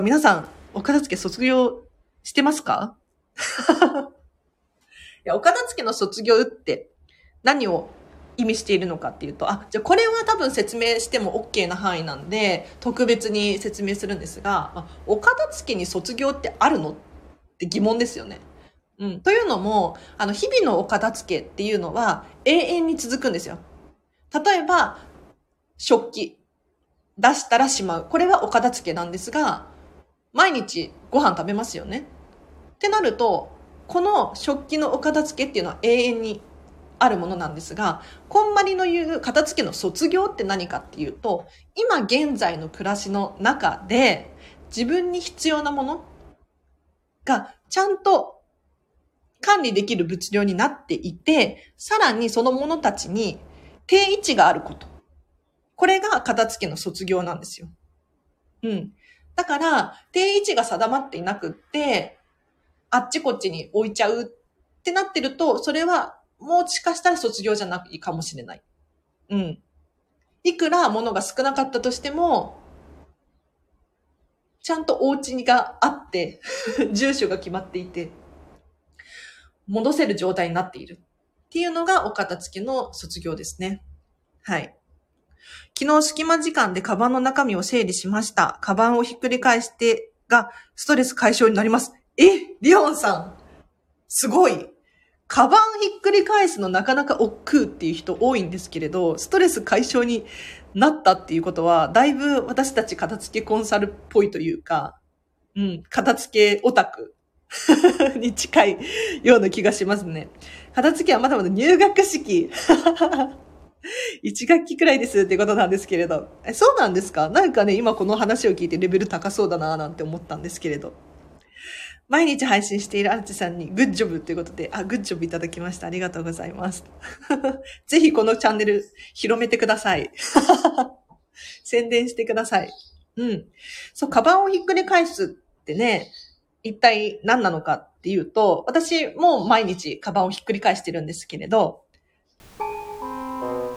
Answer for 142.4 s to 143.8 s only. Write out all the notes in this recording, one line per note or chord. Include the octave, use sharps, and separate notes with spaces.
G#4 G#5 A5
C4 B5
B2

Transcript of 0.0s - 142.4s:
皆さん、お片付け卒業してますか？いや、お片付けの卒業って何を 意味しているのかっていうと、あ、じゃあこれは多分説明しても OK な範囲なんで、特別に説明するんですが、お片付けに卒業ってあるの？って疑問ですよね。うん。というのも、あの、日々のお片付けっていうのは永遠に続くんですよ。例えば、食器。出したらしまう。これはお片付けなんですが、毎日ご飯食べますよね。ってなると、この食器のお片付けっていうのは永遠にあるものなんですが、こんまりの言う片付けの卒業って何かっていうと、今現在の暮らしの中で自分に必要なものがちゃんと管理できる物量になっていて、さらにそのものたちに定位置があること。これが片付けの卒業なんですよ。うん。だから、定位置が定まっていなくって、あっちこっちに置いちゃうってなってると、それはもしかしたら卒業じゃないかもしれない。うん。いくら物が少なかったとしても、ちゃんとお家があって、住所が決まっていて、戻せる状態になっているっていうのがお片付けの卒業ですね。はい。昨日隙間時間でカバンの中身を整理しました。カバンをひっくり返してがストレス解消になります。えリオンさんすごいカバンひっくり返すのなかなか億劫っていう人多いんですけれど、ストレス解消になったっていうことは、だいぶ私たち片付けコンサルっぽいというか、うん、片付けオタクに近いような気がしますね。片付けはまだまだ入学式。1学期くらいですってことなんですけれど。え、そうなんですか？なんかね、今この話を聞いてレベル高そうだなぁなんて思ったんですけれど。毎日配信しているアルチさんにグッジョブということで、あ、グッジョブいただきました。ありがとうございます。ぜひこのチャンネル広めてください。宣伝してください。うん。そう、カバンをひっくり返すってね、一体何なのかっていうと、私も毎日カバンをひっくり返してるんですけれど、